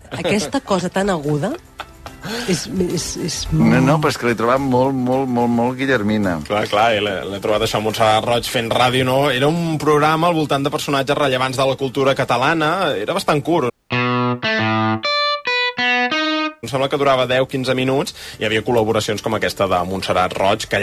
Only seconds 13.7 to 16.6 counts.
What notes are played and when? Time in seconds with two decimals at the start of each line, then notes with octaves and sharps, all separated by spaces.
13.92 B2
14.44 A3
14.59 A2
15.05 D5
15.47 B4
15.78 B3
16.12 D#4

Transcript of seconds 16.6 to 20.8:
em sembla que durava 10-15 minuts, hi havia col·laboracions com aquesta de Montserrat Roig, que